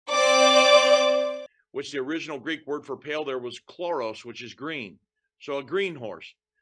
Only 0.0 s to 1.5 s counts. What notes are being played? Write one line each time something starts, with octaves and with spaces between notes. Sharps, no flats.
C4 C5 D5 D6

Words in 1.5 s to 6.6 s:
which the original Greek word for pale there was chloros, which is green. So a green horse.